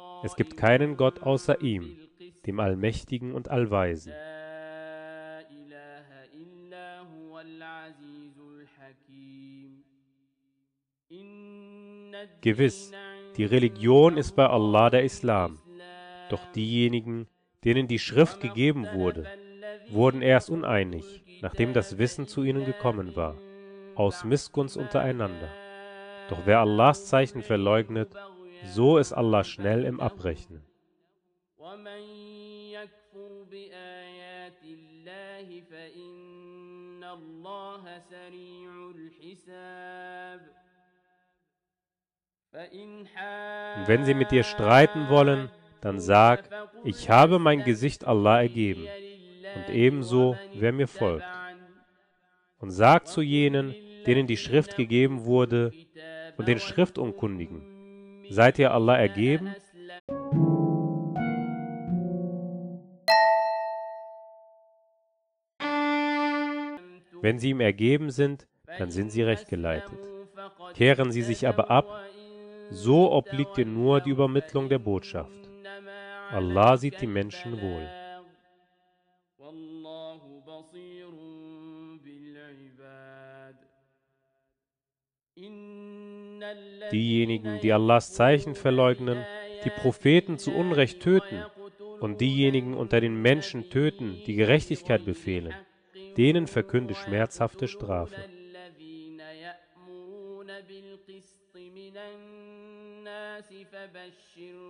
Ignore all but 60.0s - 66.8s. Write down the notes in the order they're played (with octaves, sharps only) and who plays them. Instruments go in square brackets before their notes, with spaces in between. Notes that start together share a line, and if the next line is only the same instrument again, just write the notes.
[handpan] C#4 C#5
D3 D#3 F3 G#3 C4 E4
A#3 F5 F#5
F3 F#3
[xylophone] E5 A5 A#6
[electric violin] D4